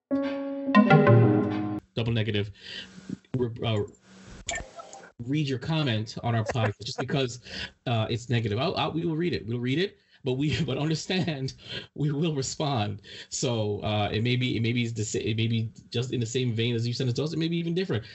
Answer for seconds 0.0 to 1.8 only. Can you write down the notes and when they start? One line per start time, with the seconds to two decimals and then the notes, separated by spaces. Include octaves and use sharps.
0.11 C#4
0.67 C#4
0.75 G#3 B3
0.86 G3
0.90 D#3 G#3
1.07 A#2 G3
1.23 G#2
1.39 G#2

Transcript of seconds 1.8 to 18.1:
double negative uh, read your comment on our podcast just because uh, it's negative I'll, I'll, we will read it we'll read it but we but understand we will respond. So uh it may be it may be the it may be just in the same vein as you sent it to us it may be even different.